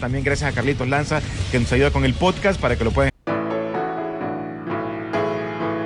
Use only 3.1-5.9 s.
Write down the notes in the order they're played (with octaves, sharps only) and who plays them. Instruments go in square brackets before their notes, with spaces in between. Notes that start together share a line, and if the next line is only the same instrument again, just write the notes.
[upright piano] A1 A2 E3 B4 D5
A4 C#5
A1 A2 E3 F#4 A4
E4 G#4
B1 A2 E3 D4 F#4
B1 A2 E3
B1 A2 E3 E4 G#4
A2 E3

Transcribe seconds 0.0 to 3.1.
También gracias a Carlitos Lanza, que nos ayuda con el podcast para que lo puedan